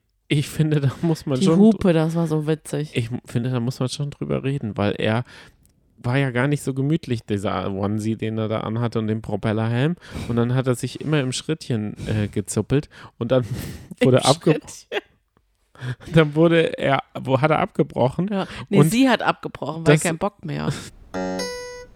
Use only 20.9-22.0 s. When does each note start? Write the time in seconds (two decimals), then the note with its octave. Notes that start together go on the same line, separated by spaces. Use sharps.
21.14 F#2
21.39 B4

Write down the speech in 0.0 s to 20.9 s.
Ich finde, da muss man Die schon. Hupe, das war so witzig. Ich finde, da muss man schon drüber reden, weil er war ja gar nicht so gemütlich, dieser Onesie, den er da anhatte und den Propellerhelm. Und dann hat er sich immer im Schrittchen äh, gezuppelt und dann wurde, abge dann wurde er, wo hat er abgebrochen? Ja. Nee, Und sie hat abgebrochen, weil das- kein Bock mehr.